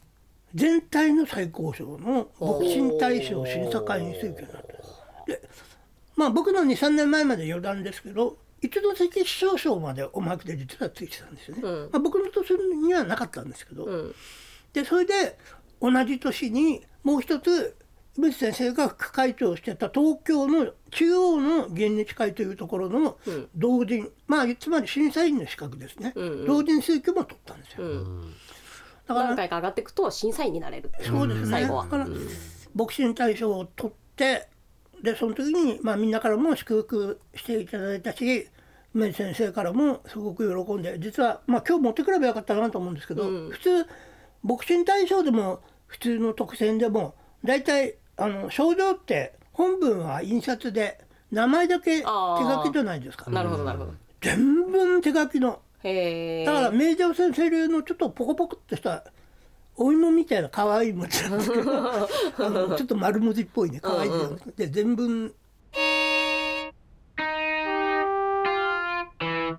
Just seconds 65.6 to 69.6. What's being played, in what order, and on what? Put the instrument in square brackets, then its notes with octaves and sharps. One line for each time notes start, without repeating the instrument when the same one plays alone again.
[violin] D#4 C#5
[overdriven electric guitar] D#4
[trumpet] G4
[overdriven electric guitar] F4
E3